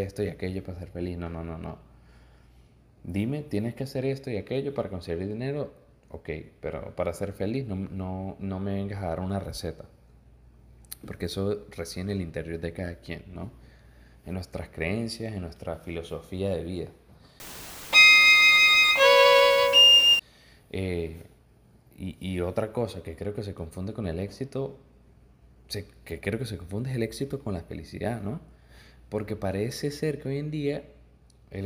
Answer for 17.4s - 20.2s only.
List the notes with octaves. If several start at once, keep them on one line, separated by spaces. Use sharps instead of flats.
D#6 C7
B4 C#5
F7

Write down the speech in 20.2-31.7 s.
Eh, y, y, otra cosa que creo que se confunde con el éxito, que creo que se confunde es el éxito con la felicidad, ¿no? Porque parece ser que hoy en día el